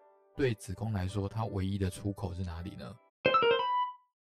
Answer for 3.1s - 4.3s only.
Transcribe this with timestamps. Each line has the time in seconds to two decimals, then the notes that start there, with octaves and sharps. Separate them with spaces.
3.26 C5
3.34 E6
3.42 A#4
3.51 C5
3.59 B5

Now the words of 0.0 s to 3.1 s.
对子宫来说，它唯一的出口是哪里呢？